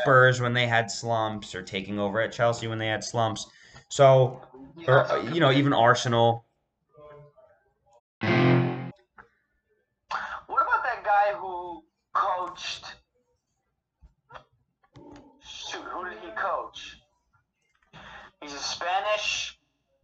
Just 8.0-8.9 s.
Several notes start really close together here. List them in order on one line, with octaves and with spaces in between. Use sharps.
A2 F3 C3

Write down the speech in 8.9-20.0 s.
What about that guy who coached? Shoot, who did he coach? He's a Spanish